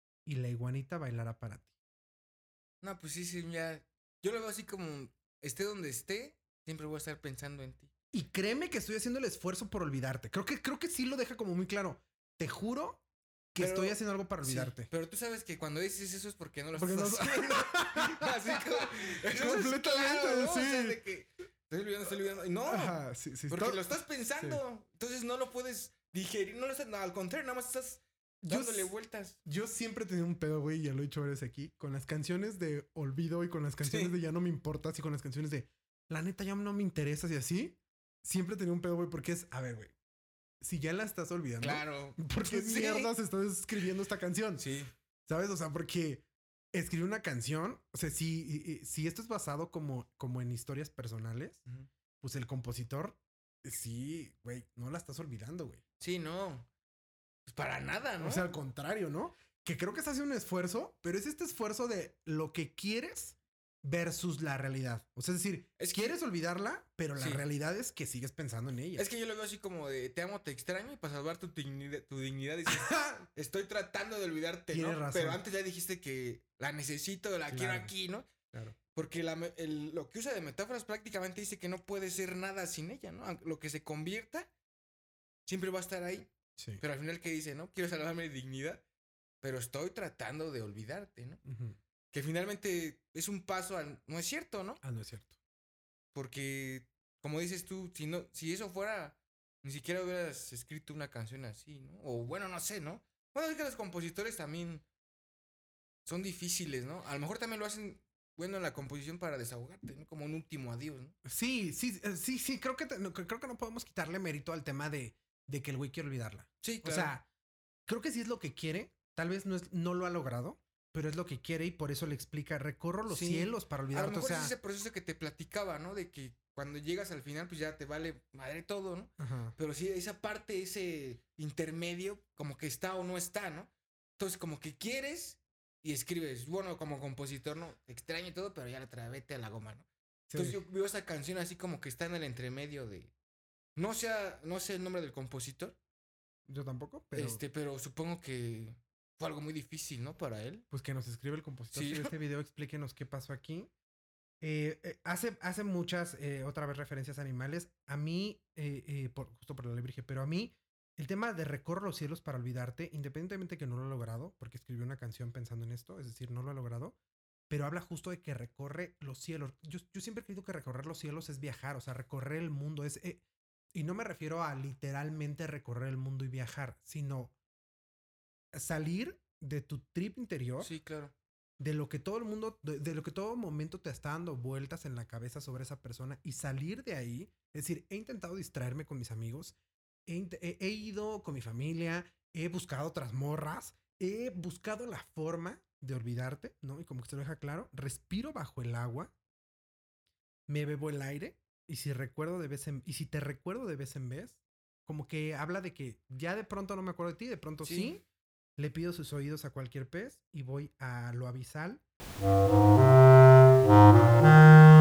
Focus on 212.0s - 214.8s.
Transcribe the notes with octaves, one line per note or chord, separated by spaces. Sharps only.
G2
G#2
C3
G#2
A#2
D#3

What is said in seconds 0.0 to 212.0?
y la iguanita bailará para ti. No, pues sí, sí, ya. Yo lo veo así como, esté donde esté, siempre voy a estar pensando en ti. Y créeme que estoy haciendo el esfuerzo por olvidarte. Creo que, creo que sí lo deja como muy claro. Te juro que Pero- estoy haciendo algo para Sí, olvidarte. pero tú sabes que cuando dices eso es porque no lo Porque estás no- haciendo. así como, es Completamente, claro, ¿no? O sea, sí. de que estoy olvidando, estoy olvidando. No, Ajá, sí, sí. porque lo estás pensando. Entonces no lo puedes digerir, no lo estás, no, al contrario, nada más estás dándole vueltas. Yo siempre he tenido un pedo, güey, y ya lo he dicho varias aquí, con las canciones de olvido y con las canciones de ya no me importas y con las canciones de la neta ya no me interesas y así. Siempre he tenido un pedo, güey, porque es, a ver, güey, si ya la estás olvidando, Claro. ¿por qué mierdas estás escribiendo esta canción? Sí. ¿Sabes? O sea, porque escribir una canción, o sea, si, si esto es basado como, como en historias personales, pues el compositor, sí, güey, no la estás olvidando, güey. Sí, no. Pues para nada, ¿no? O sea, al contrario, ¿no? Que creo que estás haciendo un esfuerzo, pero es este esfuerzo de lo que quieres versus la realidad. O sea, es decir, Es que- quieres olvidarla, pero la Sí. realidad es que sigues pensando en ella. es que yo lo veo así como de te amo, te extraño y para salvar tu dignidad, tu dignidad dices, estoy tratando de olvidarte, Tienes ¿no? razón. Pero antes ya dijiste que la necesito, la quiero aquí, ¿no? claro. Porque la el- lo que usa de metáforas prácticamente dice que no puede ser nada sin ella, ¿no? Lo que se convierta siempre va a estar ahí. Sí. Pero al final, ¿qué dice, no? Quiero salvarme de dignidad, pero estoy tratando de olvidarte, ¿no? Ujú. Que finalmente es un paso al... No es cierto, ¿no? Ah, no es cierto. Porque, como dices tú, si, no, si eso fuera, ni siquiera hubieras escrito una canción así, ¿no? O bueno, no sé, ¿no? Bueno, es que los compositores también son difíciles, ¿no? A lo mejor también lo hacen, bueno, en la composición para desahogarte, ¿no? Como un último adiós, ¿no? Sí, sí, eh, sí, sí, creo que, no, creo que no podemos quitarle mérito al tema de, de que el güey quiere olvidarla. Sí, O sea, creo que sí es lo que quiere. Tal vez no, es, no lo ha logrado, pero es lo que quiere y por eso le explica, recorro los Sí. cielos para a lo. O mejor sea, es ese proceso que te platicaba, ¿no? De que cuando llegas al final, pues ya te vale madre todo, ¿no? ajá. Pero sí, esa parte, ese intermedio, como que está o no está, ¿no? Entonces, como que quieres y escribes. Bueno, como compositor, ¿no? Extraño y todo, pero ya la trae, vete a la goma, ¿no? Sí. Entonces yo veo esa canción así como que está en el entremedio de. No sea, no sé el nombre del compositor, Yo tampoco, pero este, pero supongo que fue algo muy difícil, ¿no? Para él. pues que nos escribe el compositor Sí. de este video, explíquenos qué pasó aquí. Eh, eh, hace, hace muchas, eh, otra vez, referencias a animales. A mí, eh, por, justo por la alebrije, pero a mí el tema de recorro los cielos para olvidarte, independientemente que no lo ha logrado, porque escribió una canción pensando en esto, es decir, no lo ha logrado, pero habla justo de que recorre los cielos. Yo, yo siempre he creído que recorrer los cielos es viajar, o sea, recorrer el mundo es... y no me refiero a literalmente recorrer el mundo y viajar, sino salir de tu trip interior, Sí, claro. de lo que todo el mundo, de, de lo que todo momento te está dando vueltas en la cabeza sobre esa persona y salir de ahí. Es decir, he intentado distraerme con mis amigos, he- he ido con mi familia, he buscado otras morras, he buscado la forma de olvidarte, ¿no? Y como que se lo deja claro, respiro bajo el agua, me bebo el aire y si recuerdo de vez en, y si te recuerdo de vez en vez, como que habla de que ya de pronto no me acuerdo de ti, de pronto sí, Sí. Le pido sus oídos a cualquier pez y voy a lo abisal